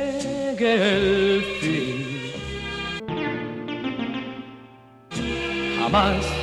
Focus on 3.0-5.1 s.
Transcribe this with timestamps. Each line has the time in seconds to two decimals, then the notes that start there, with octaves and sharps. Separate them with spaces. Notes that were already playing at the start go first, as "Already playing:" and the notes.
Already playing: A3
3.08 D#3 F3
3.17 D#4
3.23 A#2 D4
3.38 A#2
3.68 D4
3.73 A#2
3.83 C3 C4
3.99 A#3
4.07 C3
4.14 C4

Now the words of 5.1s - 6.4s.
jamás